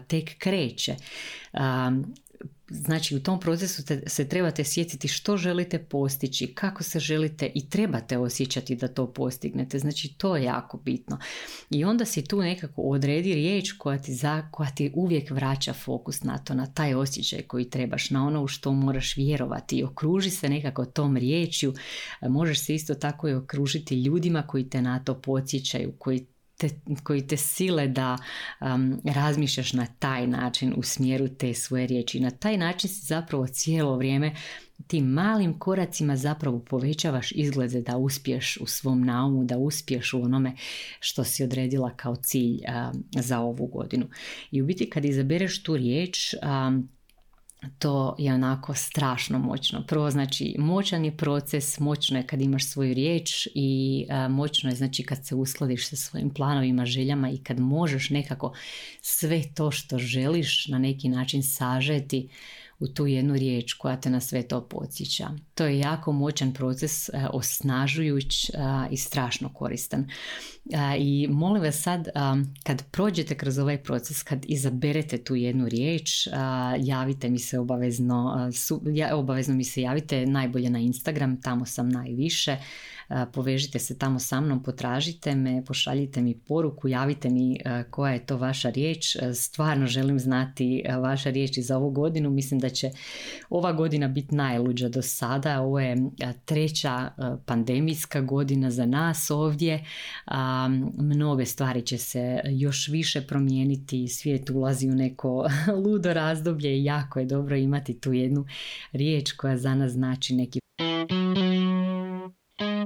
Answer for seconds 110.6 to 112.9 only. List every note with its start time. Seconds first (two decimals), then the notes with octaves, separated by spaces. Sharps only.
110.80 E3
111.11 F#3
111.36 G3
111.41 F#3
112.61 G#3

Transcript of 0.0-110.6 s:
tek kreće. Znači u tom procesu te, se trebate sjetiti što želite postići, kako se želite i trebate osjećati da to postignete. Znači to je jako bitno. I onda si tu nekako odredi riječ koja ti, za, koja ti uvijek vraća fokus na to, na taj osjećaj koji trebaš, na ono u što moraš vjerovati i okruži se nekako tom riječju. Možeš se isto tako i okružiti ljudima koji te na to podsjećaju, koji te, koji te sile da um, razmišljaš na taj način u smjeru te svoje riječi. Na taj način si zapravo cijelo vrijeme tim malim koracima zapravo povećavaš izglede da uspješ u svom naumu, da uspješ u onome što si odredila kao cilj um, za ovu godinu. I u biti kad izabereš tu riječ, um, to je onako strašno moćno. Prvo znači moćan je proces, moćno je kad imaš svoju riječ i moćno je znači kad se uskladiš sa svojim planovima, željama i kad možeš nekako sve to što želiš na neki način sažeti u tu jednu riječ koja te na sve to podsjeća. To je jako moćan proces, e, osnažujuć e, i strašno koristan. E, I molim vas sad, kad prođete kroz ovaj proces, kad izaberete tu jednu riječ, javite mi se obavezno, obavezno mi se javite najbolje na Instagram, tamo sam najviše, povežite se tamo sa mnom, potražite me, pošaljite mi poruku, javite mi koja je to vaša riječ, stvarno želim znati vaša riječ za ovu godinu, mislim da će ova godina biti najluđa do sada. Ovo je treća pandemijska godina za nas ovdje. Mnoge stvari će se još više promijeniti. Svijet ulazi u neko ludo razdoblje i jako je dobro imati tu jednu riječ koja za nas znači neki